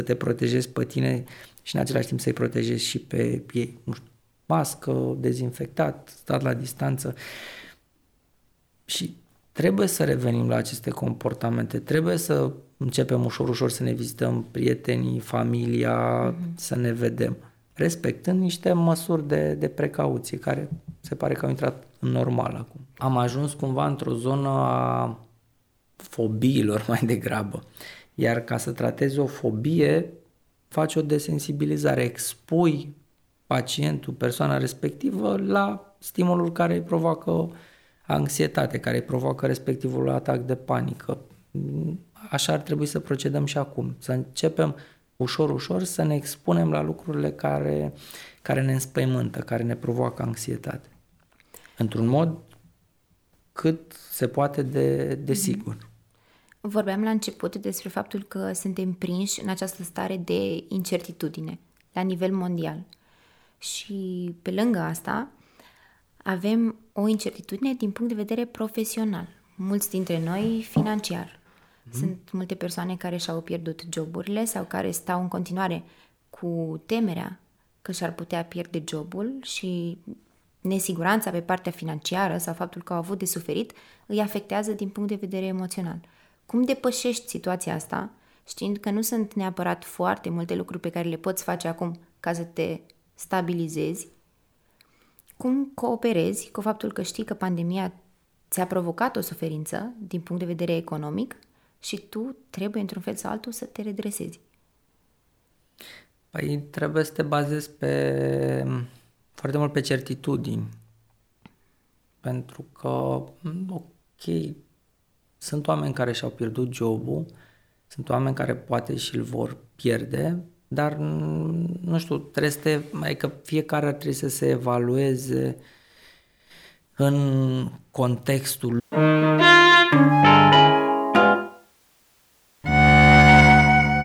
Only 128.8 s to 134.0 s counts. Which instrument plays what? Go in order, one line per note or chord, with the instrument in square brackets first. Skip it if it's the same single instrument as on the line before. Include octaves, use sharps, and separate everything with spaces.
[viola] D#3
F4
[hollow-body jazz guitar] D3 [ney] C#4
[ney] G#5
[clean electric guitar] G2 A4 A#4 [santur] G#3 C5
[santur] C#4 E4 G#4 [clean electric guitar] A#4 B5
[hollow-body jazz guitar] G#2 F4 [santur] G3 B3 G#4
[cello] D2 F#5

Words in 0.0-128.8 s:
te protejezi pe tine și în același timp să-i protejezi și pe ei. Nu știu, mască, dezinfectat, stat la distanță. Și trebuie să revenim la aceste comportamente, trebuie să începem ușor, ușor să ne vizităm prietenii, familia, mm-hmm. să ne vedem, respectând niște măsuri de, de precauție care se pare că au intrat în normal acum. Am ajuns cumva într-o zonă a fobiilor mai degrabă. Iar ca să tratezi o fobie, faci o desensibilizare, expui pacientul, persoana respectivă la stimulul care îi provoacă anxietate, care îi provoacă respectivul atac de panică. Așa ar trebui să procedăm și acum, să începem ușor, ușor să ne expunem la lucrurile care, care ne înspăimântă, care ne provoacă anxietate. Într-un mod cât se poate de, de sigur. Vorbeam la început despre faptul că suntem prinși în această stare de incertitudine la nivel mondial. Și pe lângă asta, avem o incertitudine din punct de vedere profesional. Mulți dintre noi financiar. Mm-hmm. Sunt multe persoane care și-au pierdut joburile sau care stau în continuare cu temerea că și-ar putea pierde jobul și nesiguranța pe partea financiară sau faptul că au avut de suferit îi afectează din punct de vedere emoțional. Cum depășești situația asta, știind că nu sunt neapărat foarte multe lucruri pe care le poți face acum ca să te stabilizezi? Cum cooperezi cu faptul că știi că pandemia ți-a provocat o suferință din punct de vedere economic și tu trebuie într-un fel sau altul să te redresezi? Păi trebuie să te bazezi pe foarte mult pe certitudini. Pentru că, ok, sunt oameni care și-au pierdut jobul, sunt oameni care poate și îl vor pierde, dar nu știu, trebuie să te, adică fiecare ar trebui să se evalueze în contextul